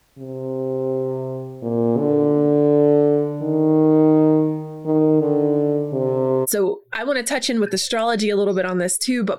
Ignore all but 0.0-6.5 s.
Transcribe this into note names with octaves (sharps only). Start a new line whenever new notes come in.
C3
A#2
D3
D#3
D#3
D3
C3